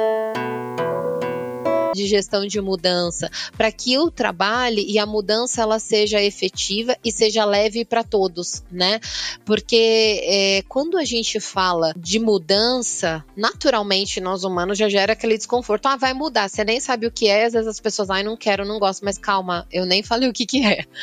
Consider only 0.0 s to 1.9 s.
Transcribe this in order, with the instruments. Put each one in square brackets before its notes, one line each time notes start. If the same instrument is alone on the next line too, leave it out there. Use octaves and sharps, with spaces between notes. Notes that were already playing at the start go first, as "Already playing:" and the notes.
Already playing: [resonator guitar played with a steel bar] A3 [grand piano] A4
[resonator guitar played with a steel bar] B2
[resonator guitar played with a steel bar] E2 [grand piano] B4
[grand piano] C#5
B4
[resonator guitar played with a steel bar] B2
[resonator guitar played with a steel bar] E4 [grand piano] C#5